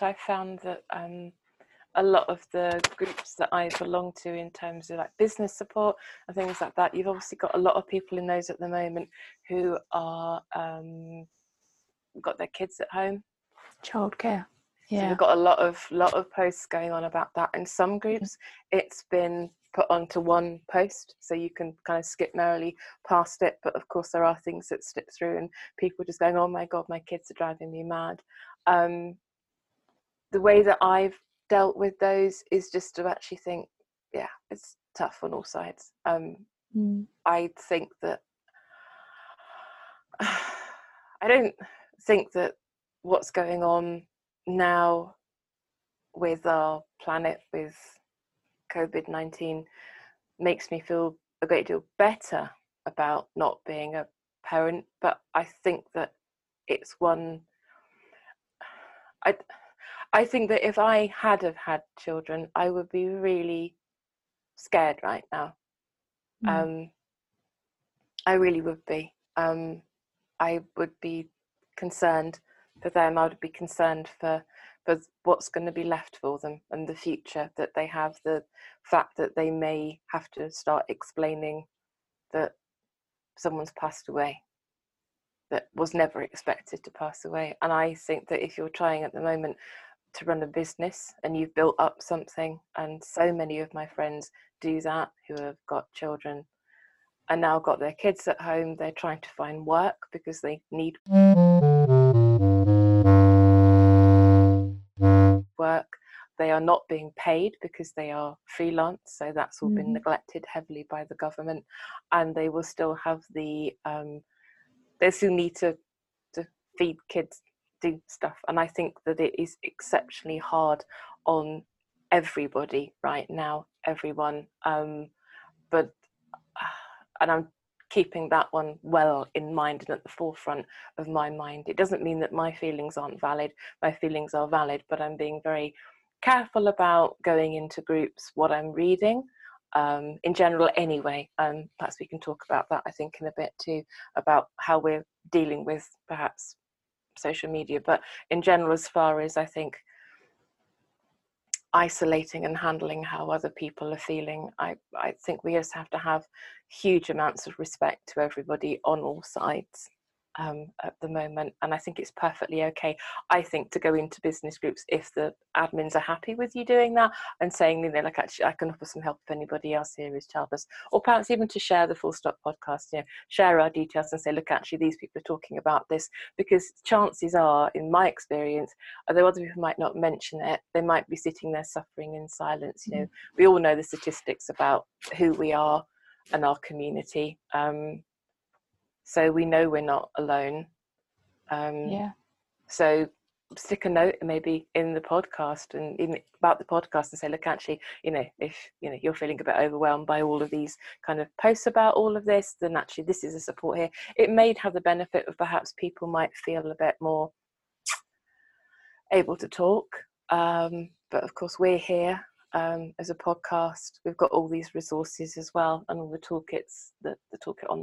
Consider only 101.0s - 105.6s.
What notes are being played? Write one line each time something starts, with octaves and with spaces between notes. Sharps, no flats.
G3
F3
D3
C3
A#2
G2
G#2
G2
G2